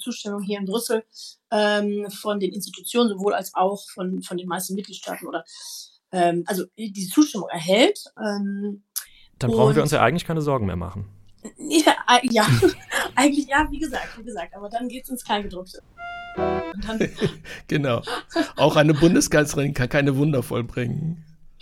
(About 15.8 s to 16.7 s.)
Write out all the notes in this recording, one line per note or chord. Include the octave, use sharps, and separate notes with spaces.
F5
E2 G3 E4 F#4 B4 D5 E5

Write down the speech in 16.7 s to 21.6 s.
Und dann genau. Auch eine Bundeskanzlerin kann keine Wunder vollbringen.